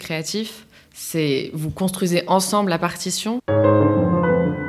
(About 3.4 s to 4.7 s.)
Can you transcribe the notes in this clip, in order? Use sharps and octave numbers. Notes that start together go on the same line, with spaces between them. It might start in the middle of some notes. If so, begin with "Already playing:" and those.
G#2 C#5
G#2 C5
D3 C5
F2
C5
F3 C5
B4
F2
D3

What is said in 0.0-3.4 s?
créatif, c'est vous construisez ensemble la partition?